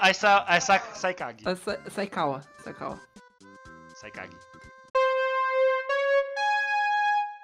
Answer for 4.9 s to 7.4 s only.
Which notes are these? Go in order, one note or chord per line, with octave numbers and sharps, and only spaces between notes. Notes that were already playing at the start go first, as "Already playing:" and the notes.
C5
C#5
G#5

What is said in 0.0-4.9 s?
A, Sa a Sa Saikagi. A Sa- Saikawa. Saikawa. Saikagi.